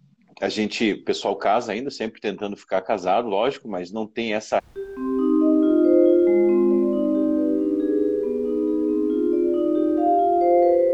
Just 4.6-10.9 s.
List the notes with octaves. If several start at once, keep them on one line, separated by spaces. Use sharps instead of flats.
G4
C4
D#4
D#5
F4
C5
F4
G#3
C4
D5
D#4
G4
B4
D4
G#4
B4
B3
D#4
G#4
C4
F4
D5
D#4
G4
F5
F4
C5
B4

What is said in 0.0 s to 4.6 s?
a gente, o pessoal casa ainda, sempre tentando ficar casado, lógico, mas não tem essa